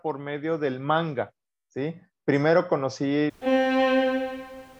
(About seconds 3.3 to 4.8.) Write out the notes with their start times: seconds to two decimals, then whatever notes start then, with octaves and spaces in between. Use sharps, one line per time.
3.44 C4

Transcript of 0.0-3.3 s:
por medio del manga, ¿sí? Primero conocí